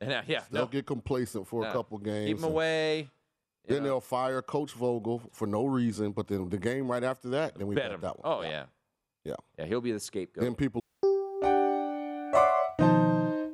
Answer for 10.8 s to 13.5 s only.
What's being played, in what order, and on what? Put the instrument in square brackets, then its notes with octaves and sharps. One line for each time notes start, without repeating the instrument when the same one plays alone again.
[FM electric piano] G4
[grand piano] D4 F#5 G5
[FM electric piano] C#5 D5 C6 [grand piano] E5 F#5 D6
[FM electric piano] B2 D#3 F3 [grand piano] D#4 C5 A5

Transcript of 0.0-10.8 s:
And now, yeah, They'll no, get complacent for no. a couple games. keep them away. Then they'll fire Coach Vogel for no reason. But then the game right after that, then we Bet bet that one. Oh yeah, Yeah. yeah. He'll be the scapegoat. Then people